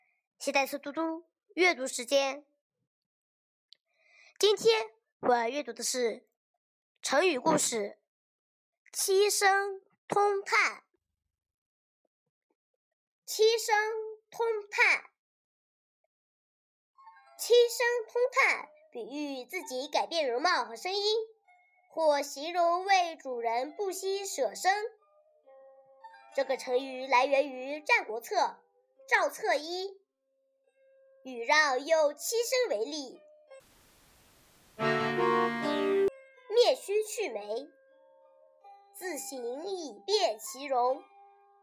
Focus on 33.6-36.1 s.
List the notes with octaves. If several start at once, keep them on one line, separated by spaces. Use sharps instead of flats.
D3 A#3 F#4 A4 E5
A#3 F4 F#4 A#4
G3 D4 D#5